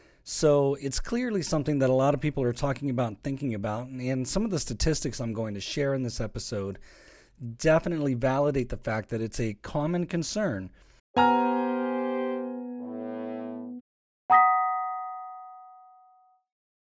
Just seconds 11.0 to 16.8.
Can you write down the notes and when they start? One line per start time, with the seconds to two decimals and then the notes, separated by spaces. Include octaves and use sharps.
11.17 B3 G4 C5 G#5 A#5 F6
12.80 A2
14.30 F#5 A#5 D#6 A#6 B6